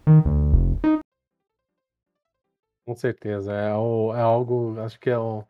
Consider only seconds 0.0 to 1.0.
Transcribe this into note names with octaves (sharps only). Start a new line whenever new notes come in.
D#3
D2
F1
D#4